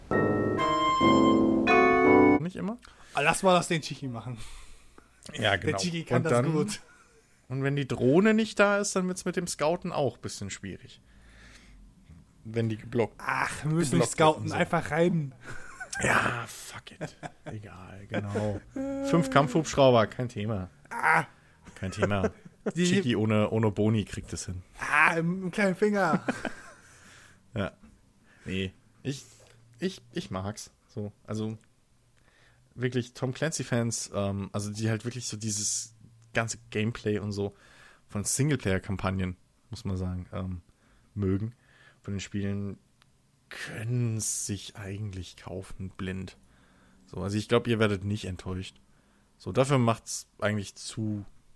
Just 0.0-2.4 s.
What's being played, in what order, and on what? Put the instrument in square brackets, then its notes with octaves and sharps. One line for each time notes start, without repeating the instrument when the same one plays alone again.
[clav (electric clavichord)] G#1 D2 B2 [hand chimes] E6 A#6
[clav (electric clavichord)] D#3 E4 [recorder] C6
[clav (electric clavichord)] G1 D2 A2 [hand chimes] A3 C4 E4
[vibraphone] C4 F#4 A4 [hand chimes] F5 C#6 D#6 [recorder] F#5
[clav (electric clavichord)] G2 B2 [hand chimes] D4 B5